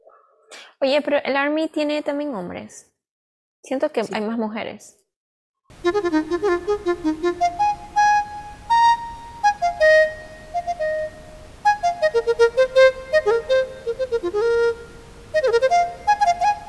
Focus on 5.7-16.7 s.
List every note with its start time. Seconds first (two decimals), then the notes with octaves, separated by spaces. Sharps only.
5.84 F4
5.93 G#4
6.03 F4
6.12 D#4
6.30 F4
6.42 G#4
6.48 F4
6.67 G#4
6.85 F4
7.04 D#4
7.22 F4
7.41 F5
7.59 G#5
7.96 G#5
8.70 A#5
9.43 G#5
9.62 F5
9.80 D#5
10.54 F5
10.67 F5
10.79 D#5
11.65 G#5
11.83 F5
12.02 D#5
12.14 A#4
12.26 A#4
12.39 A#4
12.57 C5
12.75 C5
13.13 D#5
13.26 G#4
13.31 A#4
13.49 C5
13.86 A#4
13.99 C5
14.11 A#4
14.23 F4
14.33 G#4
14.41 A#4
15.34 D#5
15.43 C5
15.48 G#4
15.52 A#4
15.61 C5
15.70 F5
16.07 G#5
16.20 G#5
16.26 F5
16.40 F5
16.44 G#5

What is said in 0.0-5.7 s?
Oye, pero el Army tiene también hombres. Siento que hay más mujeres.